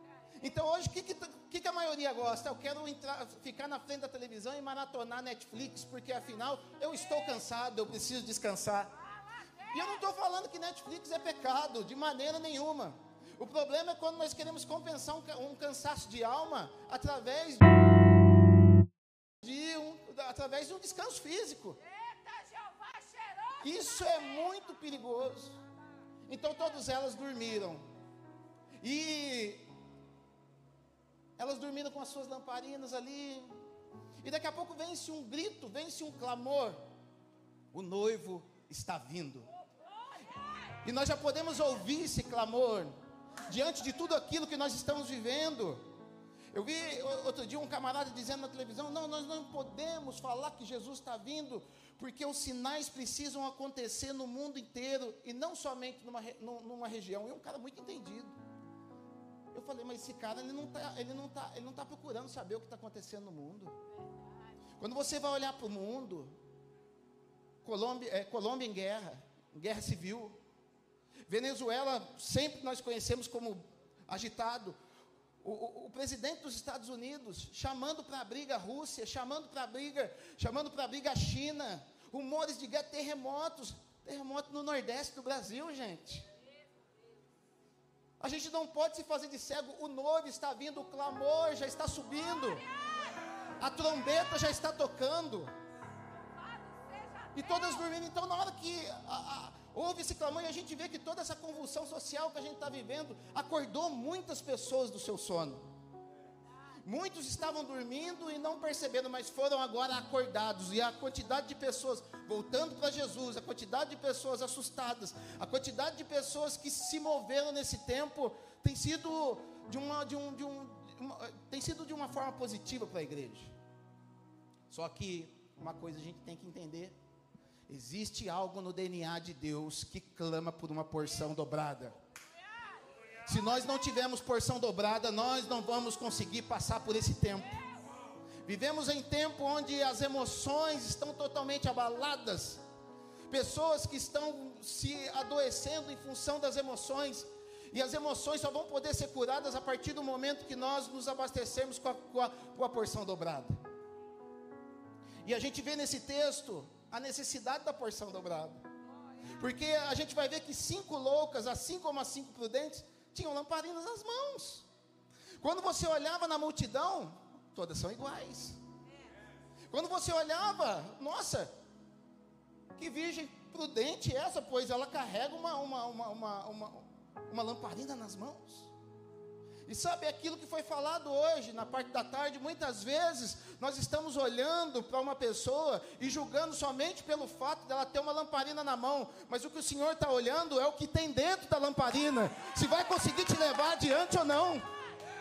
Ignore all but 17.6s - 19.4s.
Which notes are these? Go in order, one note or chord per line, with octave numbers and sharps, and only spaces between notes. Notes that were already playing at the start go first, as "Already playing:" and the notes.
G2 F3 E4 F#4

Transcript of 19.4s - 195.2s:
de um, através de um descanso físico. Isso é muito perigoso. Então todas elas dormiram. E elas dormindo com as suas lamparinas ali. E daqui a pouco vence um grito, vence um clamor. O noivo está vindo. E nós já podemos ouvir esse clamor diante de tudo aquilo que nós estamos vivendo. Eu vi outro dia um camarada dizendo na televisão: não, nós não podemos falar que Jesus está vindo, porque os sinais precisam acontecer no mundo inteiro e não somente numa, numa região. E um cara muito entendido. Eu falei, mas esse cara ele não está, ele não tá, ele não tá procurando saber o que está acontecendo no mundo. Quando você vai olhar para o mundo, Colômbia, é, Colômbia em guerra, em guerra civil. Venezuela sempre nós conhecemos como agitado. O, o, o presidente dos Estados Unidos chamando para a briga a Rússia, chamando para a briga, chamando para a briga a China. Rumores de guerra, terremotos, terremoto no Nordeste do Brasil, gente. A gente não pode se fazer de cego. O noivo está vindo, o clamor já está subindo, a trombeta já está tocando. E todas dormindo. Então, na hora que a, a, houve esse clamor, e a gente vê que toda essa convulsão social que a gente está vivendo acordou muitas pessoas do seu sono. Muitos estavam dormindo e não percebendo, mas foram agora acordados. E a quantidade de pessoas voltando para Jesus, a quantidade de pessoas assustadas, a quantidade de pessoas que se moveram nesse tempo tem sido de uma, de um, de um, uma, tem sido de uma forma positiva para a igreja. Só que uma coisa a gente tem que entender: existe algo no DNA de Deus que clama por uma porção dobrada. Se nós não tivermos porção dobrada, nós não vamos conseguir passar por esse tempo. Vivemos em tempo onde as emoções estão totalmente abaladas. Pessoas que estão se adoecendo em função das emoções. E as emoções só vão poder ser curadas a partir do momento que nós nos abastecermos com a, com a, com a porção dobrada. E a gente vê nesse texto a necessidade da porção dobrada. Porque a gente vai ver que cinco loucas, assim como as cinco prudentes, tinham lamparinas nas mãos. Quando você olhava na multidão, todas são iguais. Quando você olhava, nossa, que virgem prudente essa, pois ela carrega uma, uma, uma, uma, uma, uma lamparina nas mãos. E sabe aquilo que foi falado hoje, na parte da tarde, muitas vezes nós estamos olhando para uma pessoa e julgando somente pelo fato dela ter uma lamparina na mão, mas o que o Senhor está olhando é o que tem dentro da lamparina, se vai conseguir te levar adiante ou não.